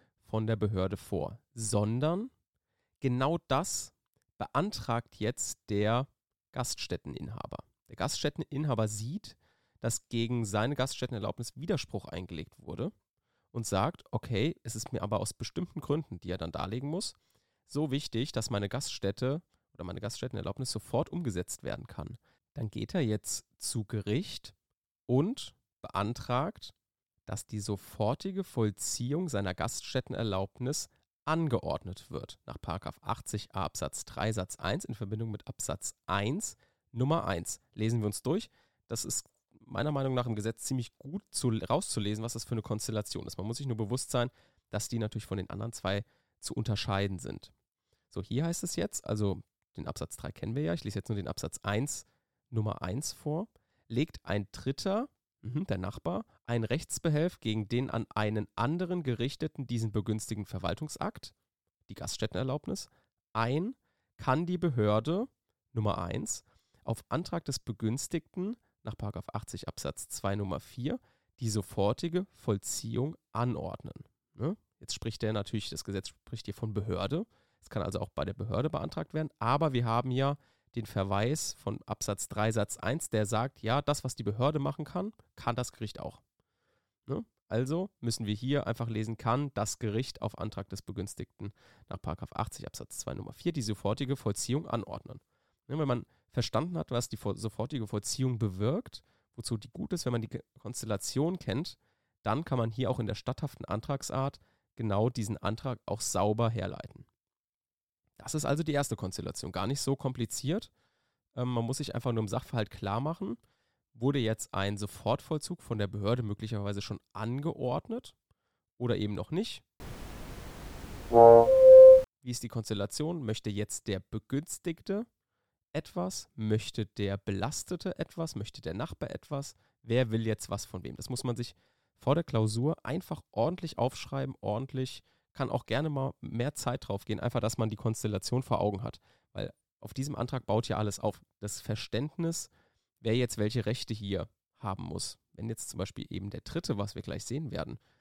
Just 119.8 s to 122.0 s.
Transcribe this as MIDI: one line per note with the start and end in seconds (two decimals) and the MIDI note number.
121.13 121.39 46
121.48 121.94 72